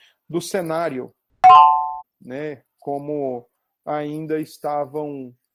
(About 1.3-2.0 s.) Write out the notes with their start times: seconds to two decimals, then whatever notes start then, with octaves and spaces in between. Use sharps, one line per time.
1.44 F#5
1.49 C6
1.55 A5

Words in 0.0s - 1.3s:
do cenário,